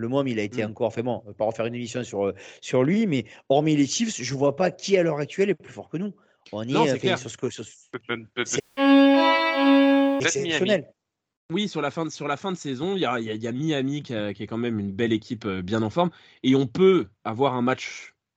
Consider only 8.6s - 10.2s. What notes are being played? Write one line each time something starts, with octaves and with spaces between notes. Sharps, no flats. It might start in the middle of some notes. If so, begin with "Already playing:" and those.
C#4
E4
C#4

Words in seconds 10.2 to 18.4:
exceptionnel. Oui, sur la fin de, sur la fin de saison, il y a, il y a- il y a Miami qui, a- qui est quand même une belle équipe euh, bien en forme. Et on peut avoir un match